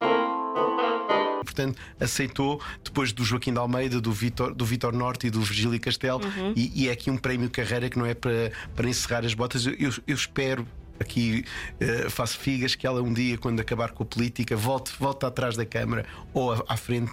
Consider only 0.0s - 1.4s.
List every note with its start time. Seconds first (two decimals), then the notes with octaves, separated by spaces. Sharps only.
0.01 A3 A#3 C4 E4
0.55 A3 B3 C4 E4
0.78 B3
0.82 A#3
1.09 G#3 D4 G4 B4 D#5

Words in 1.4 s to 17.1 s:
portanto, aceitou depois do Joaquim de Almeida, do Vitor, do Vitor Norte e do Virgílio Castelo. Uhum. E, e, é aqui um prémio carreira que não é para, para encerrar as botas. eu, eu espero aqui uh, faço figas que ela um dia, quando acabar com a política, volte, volte atrás da Câmara ou à, à frente,